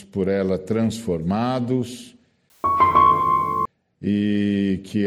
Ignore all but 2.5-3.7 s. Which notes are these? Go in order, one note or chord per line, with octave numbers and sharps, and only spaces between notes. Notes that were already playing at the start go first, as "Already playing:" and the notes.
C#6
C6
C#6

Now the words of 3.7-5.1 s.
e que